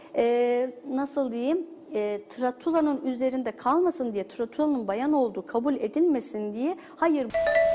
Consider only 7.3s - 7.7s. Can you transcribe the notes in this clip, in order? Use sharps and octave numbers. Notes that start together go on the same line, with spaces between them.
E5
D5
E5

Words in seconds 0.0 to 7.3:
e, nasıl diyeyim e, Tratula'nın üzerinde kalmasın diye, Tratula'nın bayan olduğu kabul edilmesin diye, hayır